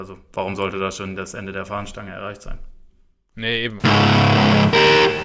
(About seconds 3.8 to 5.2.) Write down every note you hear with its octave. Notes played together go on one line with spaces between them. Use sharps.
C#2 G#2
G4 A#4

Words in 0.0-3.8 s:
Also warum sollte da schon das Ende der Fahnenstange erreicht sein? Nee, eben.